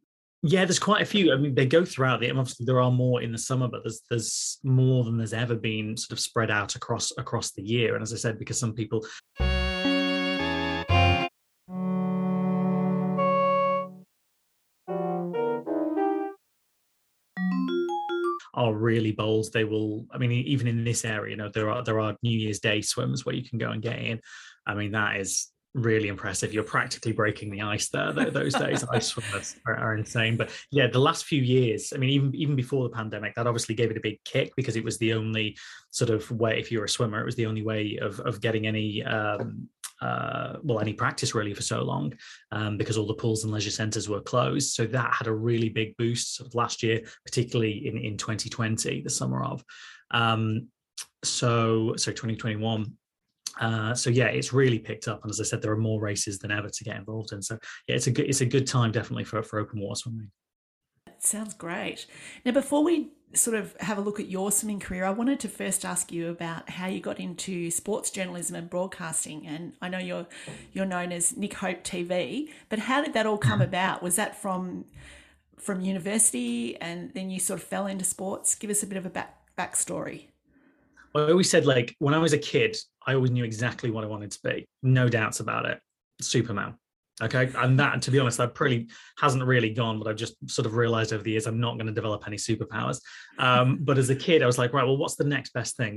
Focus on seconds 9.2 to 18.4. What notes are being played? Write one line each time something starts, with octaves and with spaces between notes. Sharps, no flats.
C2 F#3 C#5
C#4
E2 G#4 A5
F#2 C#3 F3 C4 F4
D3 F#3
C#5
F3 G3 F#4
D3 E3 B3 A#4
E2 D#4 E4
G4
F#3
C4
F4
G#5
F4
D6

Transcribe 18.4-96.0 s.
are really bold, they will. I mean, even in this area, you know, there are there are New Year's Day swims where you can go and get in. I mean, that is really impressive. You're practically breaking the ice there. Those days, ice swimmers are, are, insane. But yeah, the last few years, I mean, even even before the pandemic, that obviously gave it a big kick because it was the only sort of way. If you're a swimmer, it was the only way of of getting any. Um, uh, well, any practice really for so long um, because all the pools and leisure centres were closed. So that had a really big boost sort of last year, particularly in, in 2020, the summer of. Um, so, so 2021. Uh, so yeah, it's really picked up, and as I said, there are more races than ever to get involved in. So yeah, it's a good it's a good time definitely for for open water swimming. sounds great. Now, before we sort of have a look at your swimming career, I wanted to first ask you about how you got into sports journalism and broadcasting. And I know you're you're known as Nick Hope TV, but how did that all come about? Was that from from university, and then you sort of fell into sports? Give us a bit of a back backstory. I always said like when I was a kid, I always knew exactly what I wanted to be. No doubts about it. Superman. Okay. And that, to be honest, that probably hasn't really gone, but I've just sort of realized over the years I'm not going to develop any superpowers. Um, but as a kid, I was like, right, well, what's the next best thing?